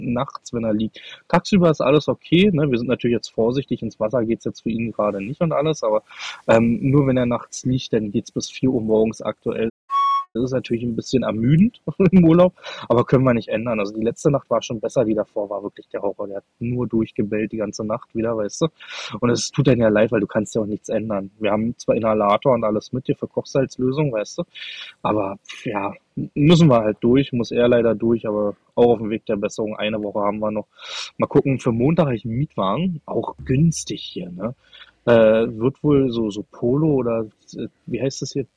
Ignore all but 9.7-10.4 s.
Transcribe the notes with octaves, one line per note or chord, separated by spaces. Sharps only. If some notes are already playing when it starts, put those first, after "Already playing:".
C#6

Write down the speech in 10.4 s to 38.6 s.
Das ist natürlich ein bisschen ermüdend im Urlaub, aber können wir nicht ändern. Also die letzte Nacht war schon besser, die davor war wirklich der Horror. Der hat nur durchgebellt die ganze Nacht wieder, weißt du. Und es tut dann ja leid, weil du kannst ja auch nichts ändern. Wir haben zwar Inhalator und alles mit dir für Kochsalzlösung, weißt du, aber ja, müssen wir halt durch, muss er leider durch, aber auch auf dem Weg der Besserung. Eine Woche haben wir noch. Mal gucken, für Montag habe ich einen Mietwagen, auch günstig hier, ne? Äh, wird wohl so, so Polo oder äh, wie heißt das hier?